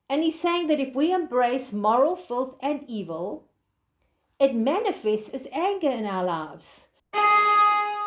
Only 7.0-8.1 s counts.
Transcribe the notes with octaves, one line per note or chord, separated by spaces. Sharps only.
G#4